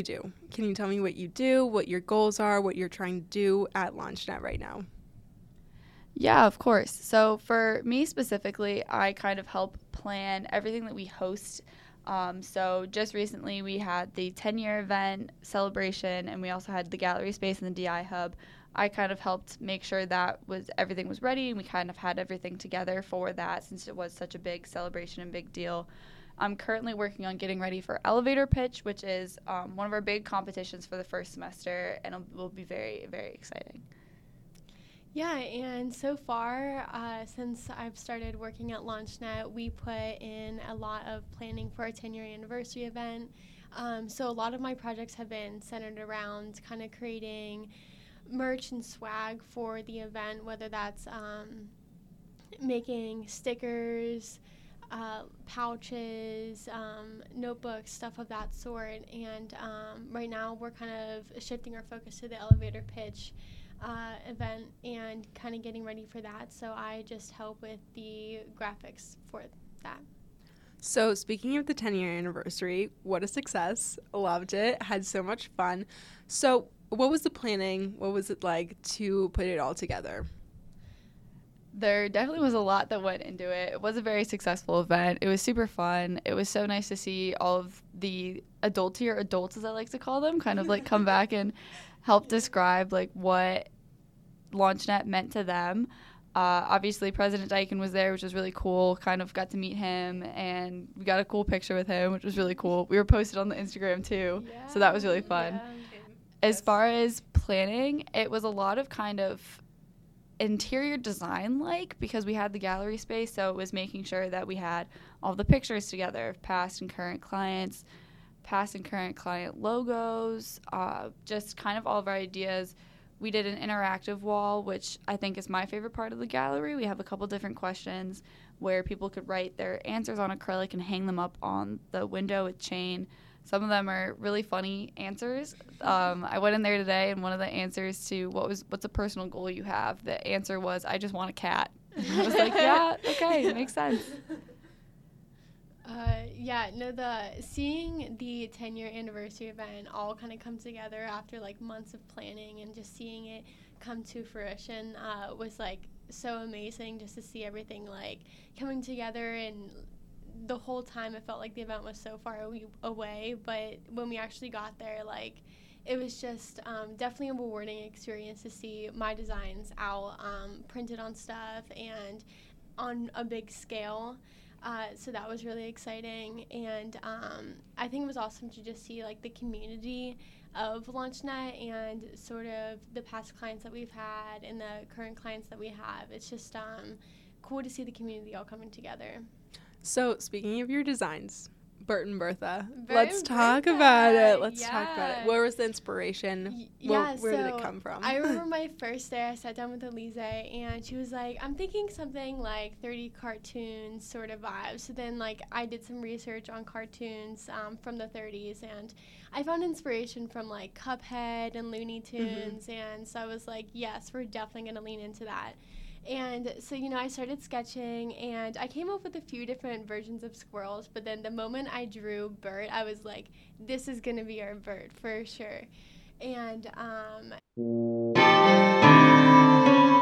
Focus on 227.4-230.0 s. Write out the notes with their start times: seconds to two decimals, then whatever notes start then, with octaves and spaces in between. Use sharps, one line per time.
227.58 A#2
228.15 F3 D#4 F4 G4 A4 A5
228.44 G3 A4 C5
228.82 D3 D#3 A3 C4 B5
229.25 B5
229.66 C#4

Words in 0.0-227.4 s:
do? Can you tell me what you do, what your goals are, what you're trying to do at LaunchNet right now? Yeah, of course. So, for me specifically, I kind of help plan everything that we host um, so just recently we had the 10 year event celebration and we also had the gallery space and the DI hub. I kind of helped make sure that was everything was ready and we kind of had everything together for that since it was such a big celebration and big deal. I'm currently working on getting ready for elevator pitch, which is um, one of our big competitions for the first semester, and it will be very, very exciting. Yeah, and so far, uh, since I've started working at LaunchNet, we put in a lot of planning for our 10 year anniversary event. Um, so, a lot of my projects have been centered around kind of creating merch and swag for the event, whether that's um, making stickers, uh, pouches, um, notebooks, stuff of that sort. And um, right now, we're kind of shifting our focus to the elevator pitch uh, event and kind of getting ready for that. So I just help with the graphics for that. So, speaking of the 10 year anniversary, what a success. Loved it. Had so much fun. So, what was the planning? What was it like to put it all together? There definitely was a lot that went into it. It was a very successful event. It was super fun. It was so nice to see all of the adultier adults, as I like to call them, kind of like come back and help describe like what LaunchNet meant to them. Uh, obviously, President Diacon was there, which was really cool. Kind of got to meet him, and we got a cool picture with him, which was really cool. We were posted on the Instagram too, yeah, so that was really fun. Yeah. As far as planning, it was a lot of kind of interior design like because we had the gallery space, so it was making sure that we had all the pictures together of past and current clients, past and current client logos, uh, just kind of all of our ideas we did an interactive wall, which I think is my favorite part of the gallery. We have a couple different questions where people could write their answers on acrylic and hang them up on the window with chain. Some of them are really funny answers. Um, I went in there today, and one of the answers to what was what's a personal goal you have, the answer was I just want a cat. And I was like, yeah, okay, it makes sense. Uh, yeah, no, the seeing the 10 year anniversary event all kind of come together after like months of planning and just seeing it come to fruition uh, was like so amazing just to see everything like coming together and the whole time it felt like the event was so far away but when we actually got there like it was just um, definitely a rewarding experience to see my designs out um, printed on stuff and on a big scale uh, so that was really exciting, and um, I think it was awesome to just see like the community of LaunchNet and sort of the past clients that we've had and the current clients that we have. It's just um, cool to see the community all coming together. So, speaking of your designs, Burt and Burtha. Burt Let's and talk Burtha. about it. Let's yeah. talk about it. Where was the inspiration? Y- yeah, where, where so did it come from? I remember my first day, I sat down with Elise, and she was like, I'm thinking something like 30 cartoons sort of vibes. So then, like, I did some research on cartoons um, from the 30s, and I found inspiration from, like, Cuphead and Looney mm-hmm. Tunes. Mm-hmm. And so I was like, yes, we're definitely going to lean into that. And so, you know, I started sketching and I came up with a few different versions of squirrels, but then the moment I drew Burt, I was like, this is going to be our Burt for sure. And um,